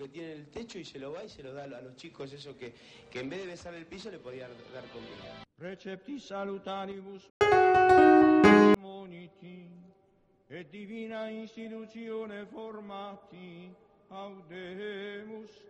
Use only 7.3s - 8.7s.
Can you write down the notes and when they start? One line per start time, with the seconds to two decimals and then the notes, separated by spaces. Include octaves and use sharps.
7.41 G#4
7.52 F#4
7.75 F#4
7.89 F#4
7.98 D#4
8.21 F#4
8.44 G#3 G#4